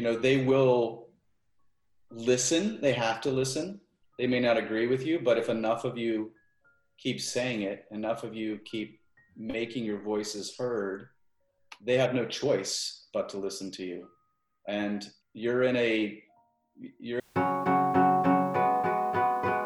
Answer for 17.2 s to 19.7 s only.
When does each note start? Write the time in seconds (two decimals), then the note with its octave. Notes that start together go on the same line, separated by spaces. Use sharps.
17.36 C#3 F#3 C#4 F#4
17.66 C#3 F#3 C#4 F#4
17.94 C#3 F#3 C#4 F#4
18.24 C#3 F#3 C#4 F#4
18.54 G#3 B3 F#4 B4
18.84 G#3 B3 F#4 B4
19.13 G#3 B3 F#4 B4
19.43 G#3 B3 F#4 B4